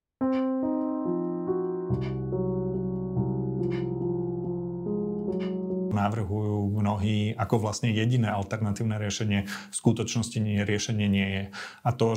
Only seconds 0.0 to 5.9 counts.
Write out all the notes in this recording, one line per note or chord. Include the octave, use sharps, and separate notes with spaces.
C4
D#4
F3
F#4
C2
F#3
F#3
C2
F3
F3
F3
G#3
F#3
F#3